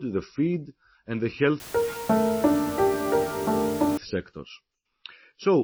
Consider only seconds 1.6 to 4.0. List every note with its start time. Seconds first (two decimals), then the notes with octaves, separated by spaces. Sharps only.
1.74 A#4
2.09 A3
2.44 D4
2.78 G4
3.12 A#4
3.47 A3
3.81 D4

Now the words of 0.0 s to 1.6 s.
the feed, and the health